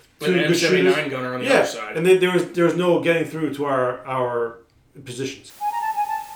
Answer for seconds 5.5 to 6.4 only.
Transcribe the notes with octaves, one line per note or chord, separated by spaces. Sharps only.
G#5
A#5
A5
G#5
A5